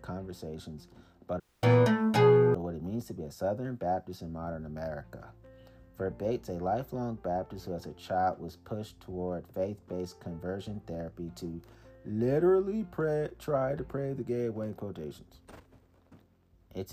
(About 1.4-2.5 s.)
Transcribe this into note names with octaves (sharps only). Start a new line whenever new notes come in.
A#2 E3 B3
A3
B2 F3 G#4